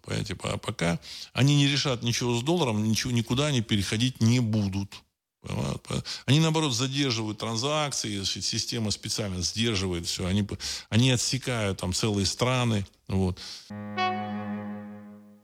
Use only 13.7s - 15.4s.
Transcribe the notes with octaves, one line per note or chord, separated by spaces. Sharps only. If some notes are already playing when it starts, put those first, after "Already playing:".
Already playing: G#2
F#4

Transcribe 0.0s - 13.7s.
Понимаете? А пока они не решат ничего с долларом, ничего, никуда они переходить не будут. Они, наоборот, задерживают транзакции, система специально сдерживает все. Они, они отсекают там целые страны. Вот.